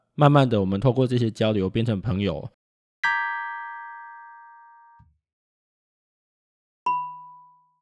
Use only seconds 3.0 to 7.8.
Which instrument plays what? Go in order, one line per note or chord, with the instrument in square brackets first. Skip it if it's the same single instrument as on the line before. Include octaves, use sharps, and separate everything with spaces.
[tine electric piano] A#5 D6 G6 G#6 B6
[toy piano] B5